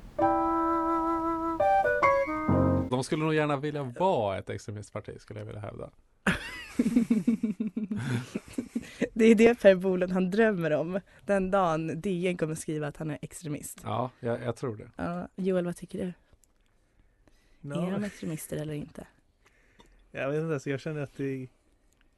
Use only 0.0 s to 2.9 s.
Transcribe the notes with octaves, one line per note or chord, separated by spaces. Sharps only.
E4 D5 G5
D5 G5
B4 D5
C#5 B5 C#6 C7
D#4
F#1 C4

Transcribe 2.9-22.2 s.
De skulle nog gärna vilja vara ett extremistparti skulle jag vilja hävda. Det är det Per Bolund han drömmer om. Den dagen DN kommer skriva att han är extremist. Ja, jag, jag tror det. Ja, Joel, vad tycker du? No. Är de extremister eller inte? Jag vet inte, så jag känner att det